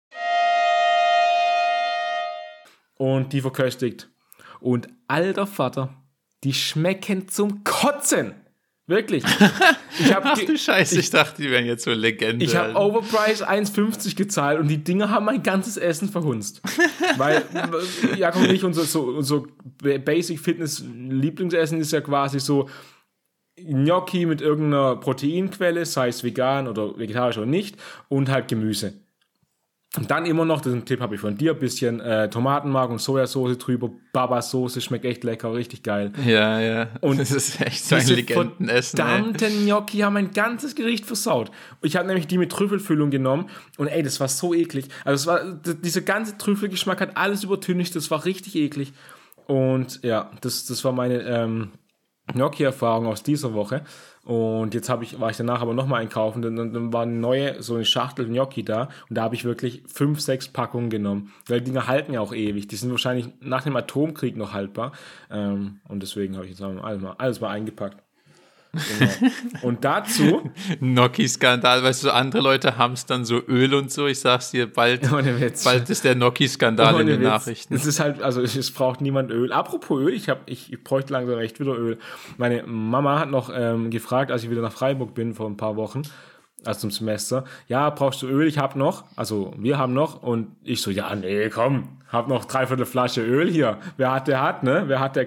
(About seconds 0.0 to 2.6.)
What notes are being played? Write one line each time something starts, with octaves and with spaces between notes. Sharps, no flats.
D#5 F5